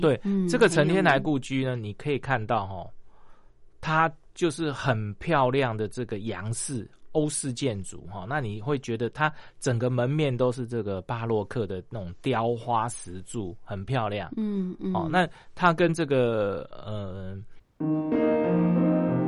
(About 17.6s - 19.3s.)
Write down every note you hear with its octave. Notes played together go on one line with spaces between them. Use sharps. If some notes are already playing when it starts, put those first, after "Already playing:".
D#3
A#3 D#4
F3
C4 D#4
C3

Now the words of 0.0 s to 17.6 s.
对，这个陈天来故居呢，你可以看到哈，它就是很漂亮的这个洋式。欧式建筑哈，那你会觉得它整个门面都是这个巴洛克的那种雕花石柱，很漂亮。嗯嗯。哦，那它跟这个呃，